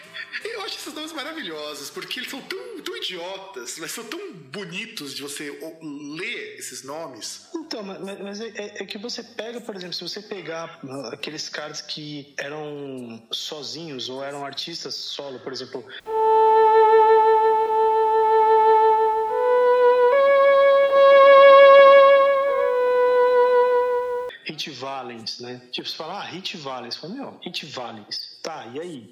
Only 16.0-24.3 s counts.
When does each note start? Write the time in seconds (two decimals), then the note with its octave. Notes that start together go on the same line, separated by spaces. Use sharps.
16.11 A4
17.72 A4
19.32 B4
20.12 C#5
20.93 C#5
22.53 B4